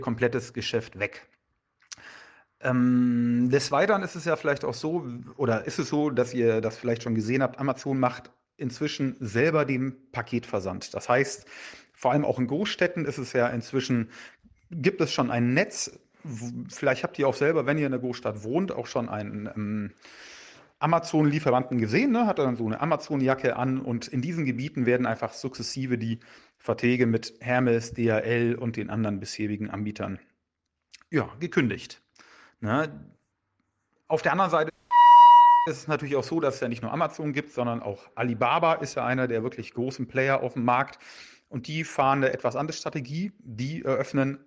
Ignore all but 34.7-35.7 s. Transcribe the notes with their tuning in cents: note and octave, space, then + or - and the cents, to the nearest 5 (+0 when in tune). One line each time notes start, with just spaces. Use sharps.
B5 -45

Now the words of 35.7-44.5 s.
ist es natürlich auch so, dass es ja nicht nur Amazon gibt, sondern auch Alibaba ist ja einer der wirklich großen Player auf dem Markt. Und die fahren eine etwas andere Strategie. Die eröffnen